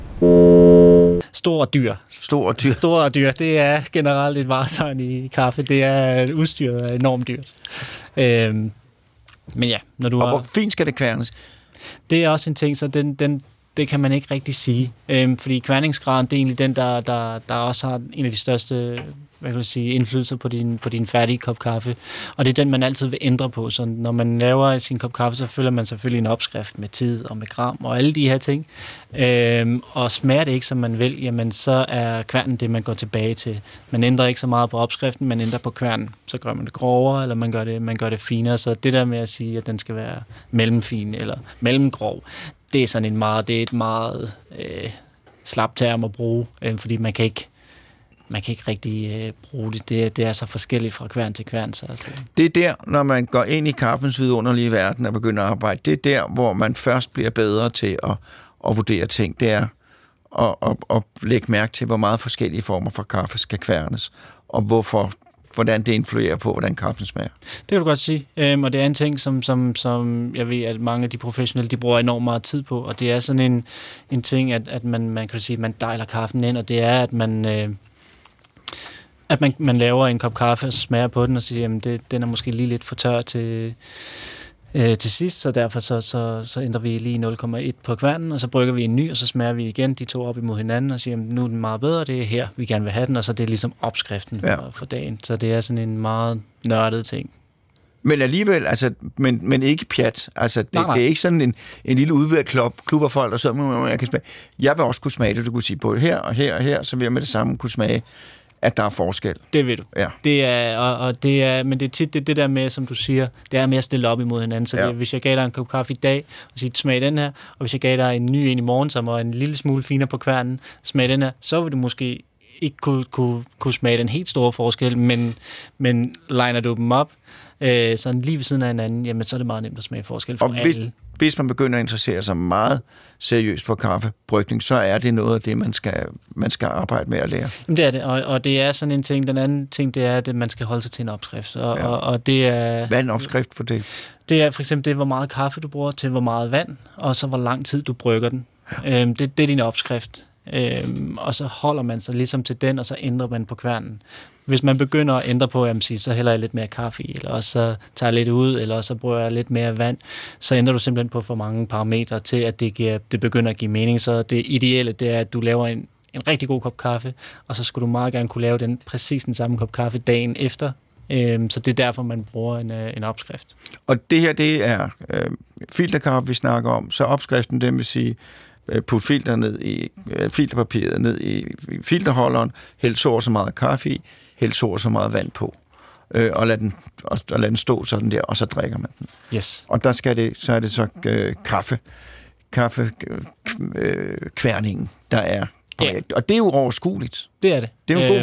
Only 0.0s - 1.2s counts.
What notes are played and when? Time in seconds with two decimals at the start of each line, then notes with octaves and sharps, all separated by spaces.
0.22 F2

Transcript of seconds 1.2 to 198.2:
Stor og dyr. Stor og dyr. Stor og dyr, det er generelt et varetegn i kaffe. Det er udstyret er enormt dyrt. Øhm, men ja, når du Og har, hvor fint skal det kværnes? det er også en ting, så den, den, det kan man ikke rigtig sige. Øhm, fordi kværningsgraden, det er egentlig den, der, der, der også har en af de største hvad kan du sige, indflydelser på din, på din færdige kop kaffe. Og det er den, man altid vil ændre på. Så når man laver sin kop kaffe, så følger man selvfølgelig en opskrift med tid og med gram og alle de her ting. Øhm, og smager det ikke, som man vil, jamen så er kværnen det, man går tilbage til. Man ændrer ikke så meget på opskriften, man ændrer på kværnen. Så gør man det grovere, eller man gør det, man gør det finere. Så det der med at sige, at den skal være mellemfin eller mellemgrov, det er sådan en meget, det er et meget øh, slapt term at bruge, øh, fordi man kan ikke man kan ikke rigtig øh, bruge det. det. Det er så forskelligt fra kværn til kværn. Så, altså. Det er der, når man går ind i kaffens vidunderlige verden og begynder at arbejde, det er der, hvor man først bliver bedre til at, at vurdere ting. Det er at, at, at lægge mærke til, hvor meget forskellige former for kaffe skal kværnes, og hvorfor hvordan det influerer på, hvordan kaffen smager. Det kan du godt sige. Øhm, og det er en ting, som, som, som jeg ved, at mange af de professionelle, de bruger enormt meget tid på. Og det er sådan en, en ting, at, at man, man kan sige, at man dejler kaffen ind, og det er, at man... Øh, at man, man laver en kop kaffe, og smager på den, og siger, at det, den er måske lige lidt for tør til, øh, til sidst, så derfor så, så, så ændrer vi lige 0,1 på kværnen, og så brygger vi en ny, og så smager vi igen de to op imod hinanden, og siger, at nu er den meget bedre, det er her, vi gerne vil have den, og så det er ligesom opskriften ja. for, for dagen. Så det er sådan en meget nørdet ting. Men alligevel, altså, men, men ikke pjat. Altså, det, nej, nej. det er ikke sådan en, en lille udvidet klub, klub af folk, der så, jeg kan smage. Jeg vil også kunne smage det, du kunne sige på her og her og her, så vil jeg med det samme kunne smage at der er forskel. Det ved du. Ja. Det er, og, og det er, men det er tit det, det der med, som du siger, det er med at stille op imod hinanden. Så ja. det, hvis jeg gav dig en kop kaffe i dag, og sige, smag den her, og hvis jeg gav dig en ny en i morgen, som var en lille smule finere på kværnen, smag den her, så vil du måske ikke kunne, kunne, kunne smage den helt store forskel, men, men liner du dem op, øh, sådan lige ved siden af hinanden, jamen så er det meget nemt at smage forskel for og alle. Hvis man begynder at interessere sig meget seriøst for kaffebrygning, så er det noget af det, man skal, man skal arbejde med at lære. Jamen det er det, og, og det er sådan en ting. Den anden ting, det er, at man skal holde sig til en opskrift. Og, ja. og, og det er, Hvad er en opskrift for det? Det er for eksempel det, hvor meget kaffe du bruger til hvor meget vand, og så hvor lang tid du brygger den. Ja. Øhm, det, det er din opskrift. Øhm, og så holder man sig ligesom til den, og så ændrer man på kværnen. Hvis man begynder at ændre på, jamen, så hælder jeg lidt mere kaffe i, eller også så tager jeg lidt ud, eller så bruger jeg lidt mere vand, så ændrer du simpelthen på for mange parametre til, at det, giver, det begynder at give mening. Så det ideelle, det er, at du laver en, en rigtig god kop kaffe, og så skulle du meget gerne kunne lave den præcis den samme kop kaffe dagen efter, Øhm, så det er derfor, man bruger en, øh, en opskrift. Og det her, det er øh, filterkaffe, vi snakker om. Så opskriften, den vil sige, Øh, putte filter ned i, øh, filterpapiret ned i, filterholderen, hæld så så meget kaffe i, hæld så så meget vand på, øh, og, lad den, og, og lad den stå sådan der, og så drikker man den. Yes. Og der skal det, så er det så øh, kaffe, kaffe øh, kværningen, der er. Ja. Og det er jo overskueligt. Det er det. Det er jo en god øhm.